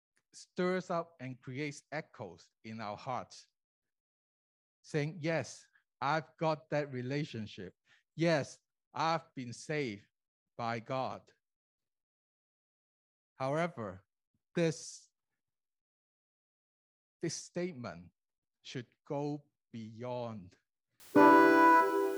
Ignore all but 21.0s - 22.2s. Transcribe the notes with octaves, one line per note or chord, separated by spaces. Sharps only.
D4 E4 G4 B4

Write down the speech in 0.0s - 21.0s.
stirs up and creates echoes in our hearts saying, Yes, I've got that relationship. Yes, I've been saved by God. However, this this statement should go beyond